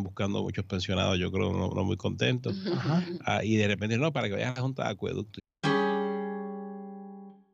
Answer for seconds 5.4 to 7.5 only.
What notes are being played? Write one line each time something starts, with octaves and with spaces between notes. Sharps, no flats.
G3 C#4 G#4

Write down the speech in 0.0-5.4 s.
buscando muchos pensionados, yo creo, no, muy contentos. Ah, y de repente, no, para que vayas a la Junta de Acueducto.